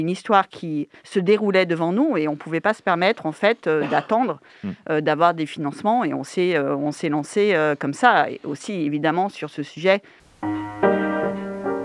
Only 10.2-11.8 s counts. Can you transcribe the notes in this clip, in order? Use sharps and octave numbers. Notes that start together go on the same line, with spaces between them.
G#2
G3 A#3 D#4 G4
G3
C#4 G4 A#4